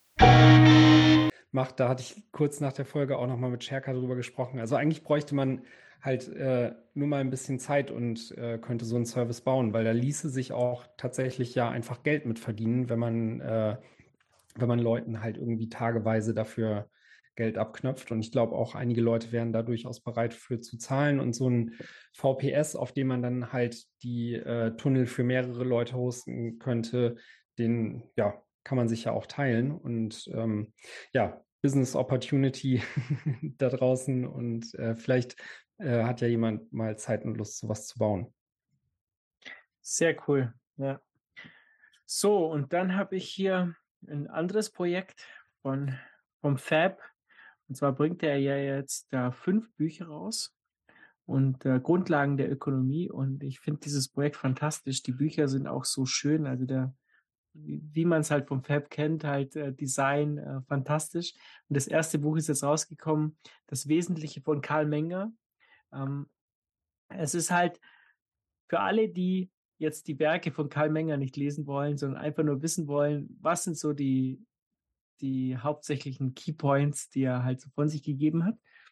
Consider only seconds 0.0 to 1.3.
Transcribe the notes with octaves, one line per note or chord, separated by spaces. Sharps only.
B2 A3 A#3 D#4 A#4 F#5 G5
A4 C5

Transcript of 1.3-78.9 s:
macht. Da hatte ich kurz nach der Folge auch nochmal mit Sherka drüber gesprochen. Also eigentlich bräuchte man halt äh, nur mal ein bisschen Zeit und äh, könnte so einen Service bauen, weil da ließe sich auch tatsächlich ja einfach Geld mit verdienen, wenn man äh, wenn man Leuten halt irgendwie tageweise dafür Geld abknöpft. Und ich glaube auch einige Leute wären da durchaus bereit für zu zahlen. Und so ein VPS, auf dem man dann halt die äh, Tunnel für mehrere Leute hosten könnte, den ja, kann man sich ja auch teilen. Und ähm, ja, Business Opportunity da draußen und äh, vielleicht äh, hat ja jemand mal Zeit und Lust, sowas zu bauen. Sehr cool, ja. So, und dann habe ich hier ein anderes Projekt von vom Fab. Und zwar bringt er ja jetzt da fünf Bücher raus und äh, Grundlagen der Ökonomie. Und ich finde dieses Projekt fantastisch. Die Bücher sind auch so schön. Also der, wie, wie man es halt vom Fab kennt, halt äh, Design äh, fantastisch. Und das erste Buch ist jetzt rausgekommen, das Wesentliche von Karl Menger. Ähm, es ist halt für alle, die jetzt die Werke von Karl Menger nicht lesen wollen, sondern einfach nur wissen wollen, was sind so die die hauptsächlichen Keypoints, die er halt so von sich gegeben hat,